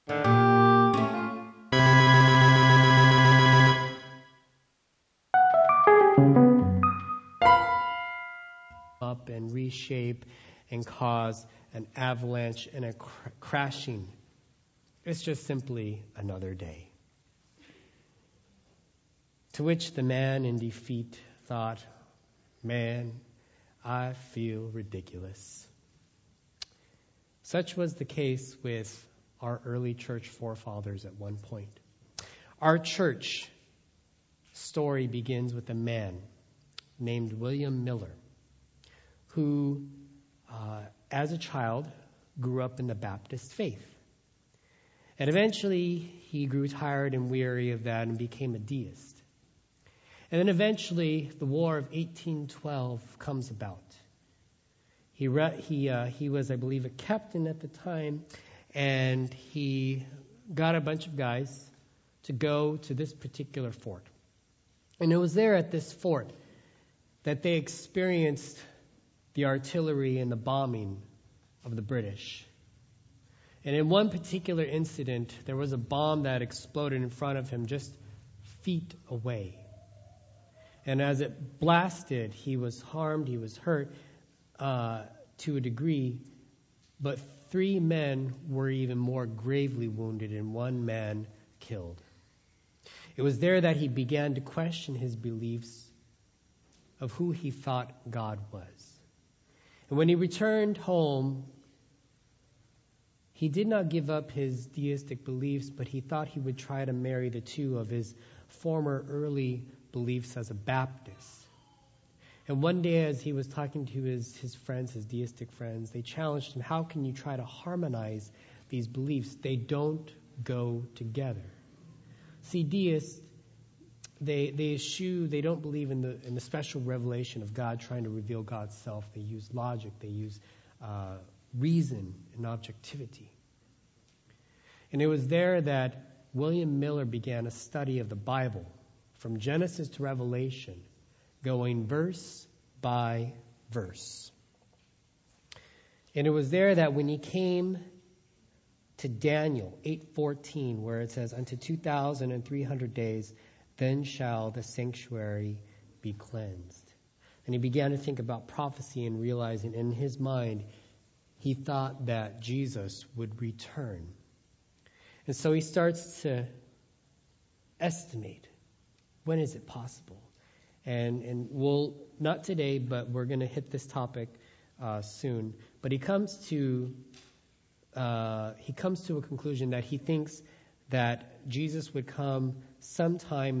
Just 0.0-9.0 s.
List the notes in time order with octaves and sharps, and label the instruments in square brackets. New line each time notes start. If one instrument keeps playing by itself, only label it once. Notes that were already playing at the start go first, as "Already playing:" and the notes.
[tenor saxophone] D3 [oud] D#3
[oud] A#2 [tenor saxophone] G4
[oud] A3 C#4
[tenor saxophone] F4
[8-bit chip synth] C3 B5 G#6
[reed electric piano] F#5
E5
D6
G#4
G4
C#3
B3
F#2
D#6
[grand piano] F5 B5